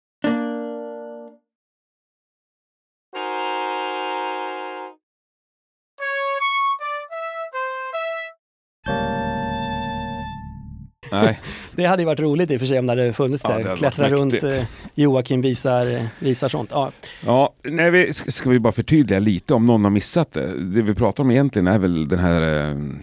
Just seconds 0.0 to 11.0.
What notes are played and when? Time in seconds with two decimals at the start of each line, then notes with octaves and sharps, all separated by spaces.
0.24 A#3 D4
3.15 D#4 F#4 A#4 C5 G#5
6.00 C#5
6.39 C#6
6.80 D5
7.11 E5
7.54 C5
7.93 E5
8.86 D1 C#2 G3 A#3 C#5 A5 G6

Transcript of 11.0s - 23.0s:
Nej. Det hade ju varit roligt i och för sig om det hade funnits Ja, där. det hade Klättra runt, eh, Joakim visar, eh, visar sånt. Ja. Ja, nej, vi, ska ska vi bara förtydliga lite om någon har missat det. Det vi pratar om egentligen är väl den här eh,